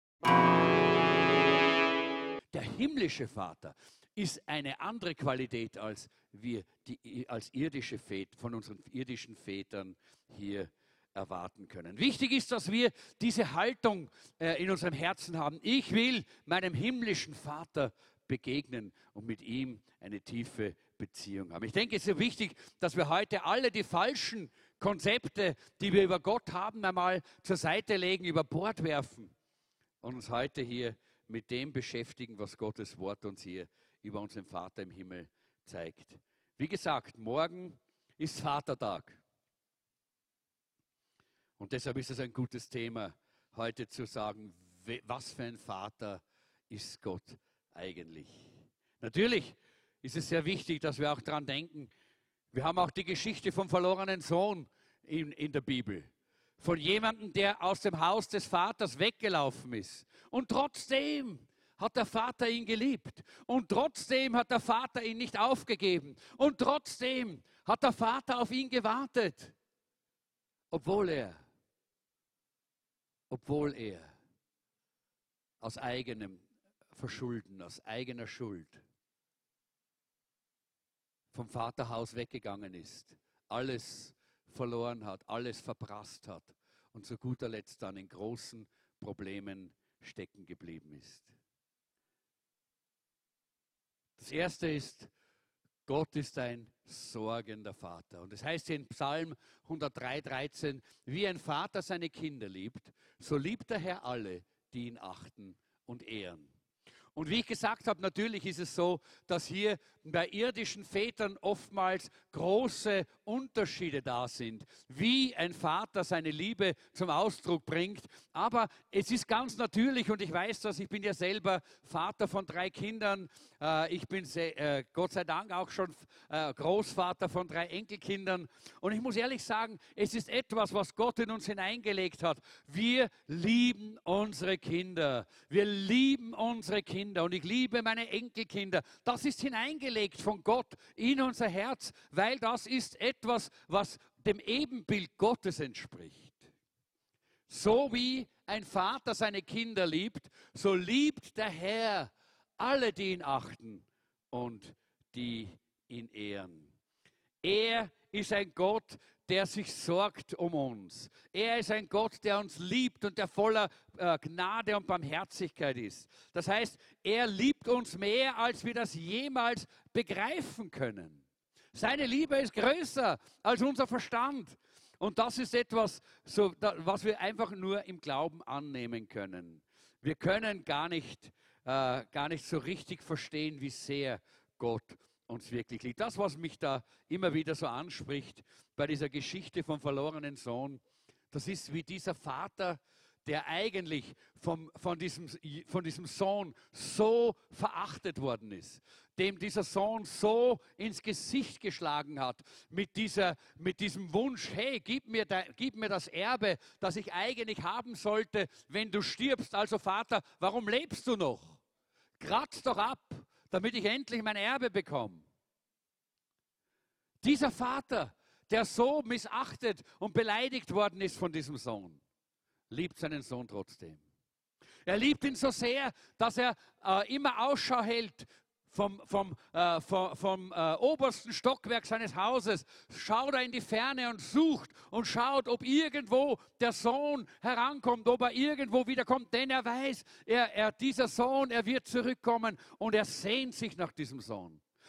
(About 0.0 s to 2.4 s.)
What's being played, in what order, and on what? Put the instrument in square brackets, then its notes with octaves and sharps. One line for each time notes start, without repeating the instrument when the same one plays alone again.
[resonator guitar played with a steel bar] F2 B2 [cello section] D3 C#4 G#4 [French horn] E3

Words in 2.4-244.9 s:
Der himmlische Vater ist eine andere Qualität als wir die, als irdische Väter, von unseren irdischen Vätern hier erwarten können. Wichtig ist, dass wir diese Haltung äh, in unserem Herzen haben. Ich will meinem himmlischen Vater begegnen und mit ihm eine tiefe Beziehung haben. Ich denke, es ist wichtig, dass wir heute alle die falschen Konzepte, die wir über Gott haben, einmal zur Seite legen, über Bord werfen und uns heute hier mit dem beschäftigen, was Gottes Wort uns hier über unseren Vater im Himmel zeigt. Wie gesagt, morgen ist Vatertag. Und deshalb ist es ein gutes Thema, heute zu sagen, was für ein Vater ist Gott eigentlich. Natürlich ist es sehr wichtig, dass wir auch daran denken. Wir haben auch die Geschichte vom verlorenen Sohn in, in der Bibel. Von jemandem, der aus dem Haus des Vaters weggelaufen ist. Und trotzdem hat der Vater ihn geliebt. Und trotzdem hat der Vater ihn nicht aufgegeben. Und trotzdem hat der Vater auf ihn gewartet. Obwohl er, obwohl er aus eigenem Verschulden, aus eigener Schuld vom Vaterhaus weggegangen ist, alles verloren hat, alles verprasst hat und zu guter Letzt dann in großen Problemen stecken geblieben ist. Das erste ist, Gott ist ein sorgender Vater. Und es das heißt in Psalm 103, 13, wie ein Vater seine Kinder liebt, so liebt der Herr alle, die ihn achten und ehren. Und wie ich gesagt habe, natürlich ist es so, dass hier bei irdischen Vätern oftmals große Unterschiede da sind, wie ein Vater seine Liebe zum Ausdruck bringt. Aber es ist ganz natürlich und ich weiß das, ich bin ja selber Vater von drei Kindern. Äh, ich bin äh, Gott sei Dank auch schon äh, Großvater von drei Enkelkindern. Und ich muss ehrlich sagen, es ist etwas, was Gott in uns hineingelegt hat. Wir lieben unsere Kinder. Wir lieben unsere Kinder. Kinder und ich liebe meine Enkelkinder. Das ist hineingelegt von Gott in unser Herz, weil das ist etwas, was dem Ebenbild Gottes entspricht. So wie ein Vater seine Kinder liebt, so liebt der Herr alle, die ihn achten und die ihn ehren. Er ist ein Gott, der sich sorgt um uns. Er ist ein Gott, der uns liebt und der voller äh, Gnade und Barmherzigkeit ist. Das heißt, er liebt uns mehr, als wir das jemals begreifen können. Seine Liebe ist größer als unser Verstand. Und das ist etwas, was wir einfach nur im Glauben annehmen können. Wir können gar nicht, äh, gar nicht so richtig verstehen, wie sehr Gott uns wirklich liebt. Das, was mich da immer wieder so anspricht bei dieser Geschichte vom verlorenen Sohn, das ist wie dieser Vater, der eigentlich vom, von, diesem, von diesem Sohn so verachtet worden ist, dem dieser Sohn so ins Gesicht geschlagen hat, mit, dieser, mit diesem Wunsch, hey, gib mir, de, gib mir das Erbe, das ich eigentlich haben sollte, wenn du stirbst. Also Vater, warum lebst du noch? Kratz doch ab, damit ich endlich mein Erbe bekomme. Dieser Vater, der so missachtet und beleidigt worden ist von diesem Sohn, liebt seinen Sohn trotzdem. Er liebt ihn so sehr, dass er äh, immer Ausschau hält vom, vom, äh, vom, vom äh, obersten Stockwerk seines Hauses, schaut er in die Ferne und sucht und schaut, ob irgendwo der Sohn herankommt, ob er irgendwo wiederkommt, denn er weiß, er, er, dieser Sohn, er wird zurückkommen und er sehnt sich nach diesem Sohn.